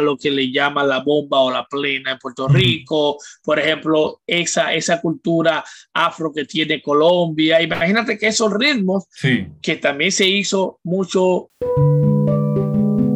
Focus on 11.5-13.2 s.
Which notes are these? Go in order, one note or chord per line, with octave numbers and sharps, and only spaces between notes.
B4
D3
G#3
D5
G4
G#3
B3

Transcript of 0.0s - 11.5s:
lo que le llama la bomba o la plena en Puerto Rico, por ejemplo, esa, esa cultura afro que tiene Colombia. Imagínate que esos ritmos, que también se hizo mucho